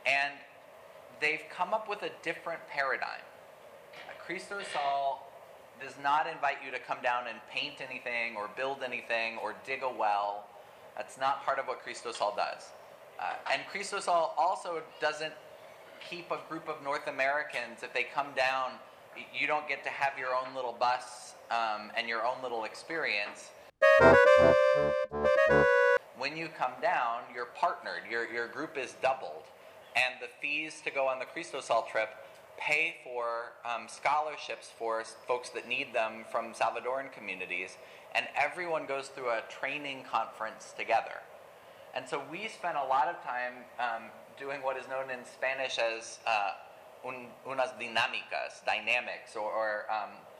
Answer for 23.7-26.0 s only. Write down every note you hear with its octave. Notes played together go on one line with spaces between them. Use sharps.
C#5 D#5
E2 C3 E3 A#4 C5
B4 C#5
C5 D5
E2 C3 E3
D2 D3
D2 D3
C5 D5
C#5 D#5
D2 D3 B4 C#5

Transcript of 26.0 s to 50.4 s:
When you come down, you're partnered, your, your group is doubled. And the fees to go on the Cristosal trip pay for um, scholarships for folks that need them from Salvadoran communities. And everyone goes through a training conference together. And so we spent a lot of time um, doing what is known in Spanish as uh, un, unas dinámicas, dynamics, or, or um,